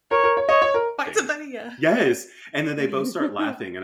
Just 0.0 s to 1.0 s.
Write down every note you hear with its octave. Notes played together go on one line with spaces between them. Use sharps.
A#4 C#5
A#4
C#5
C#5 D#5
C#5
A#4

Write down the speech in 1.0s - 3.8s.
laughing. somebody? Yeah. Yes. And then they both start laughing, and